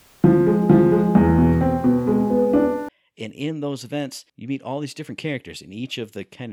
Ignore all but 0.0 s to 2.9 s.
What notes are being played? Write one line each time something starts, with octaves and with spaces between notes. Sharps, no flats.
F3
G#3
F3
G#3
E2
B2
C4
B2
G#3
B3
D4